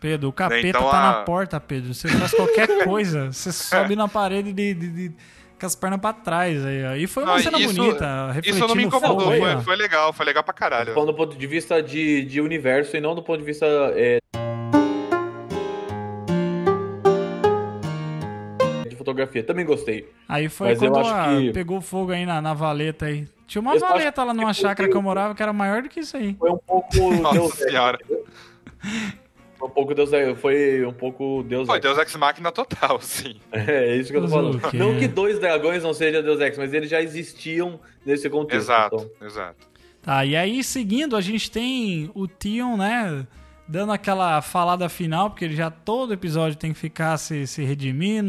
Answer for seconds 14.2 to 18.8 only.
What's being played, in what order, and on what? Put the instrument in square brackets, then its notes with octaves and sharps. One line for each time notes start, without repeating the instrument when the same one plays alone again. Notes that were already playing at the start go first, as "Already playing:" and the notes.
[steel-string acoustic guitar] A#2
[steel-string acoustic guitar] G3 C4 D#4 G#4 [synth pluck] D4
[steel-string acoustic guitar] A#2 [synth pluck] F4
[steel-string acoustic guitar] G3 C4 D#4 G#4
G#2
F3 A#3 D4 F4
[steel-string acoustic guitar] G#2 [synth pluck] G4
[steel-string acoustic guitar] F3 A#3 D4 F4 [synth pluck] G4
[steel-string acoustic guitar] G#2 [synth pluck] G#4
[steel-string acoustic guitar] D#3 A#3 D#4
G#2
[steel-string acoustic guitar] D#3 A#3 D#4 [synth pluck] C5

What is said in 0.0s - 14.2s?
Pedro, o capeta Então tá a- na porta, Pedro. Você faz qualquer coisa, você sobe na parede de, de- de- com as pernas pra trás. Aí, ó. E foi uma Não, cena isso- bonita, refletindo Isso não me incomodou, aí, foi, foi legal, foi legal pra caralho. falando do ponto de vista de, de universo e não do ponto de vista é,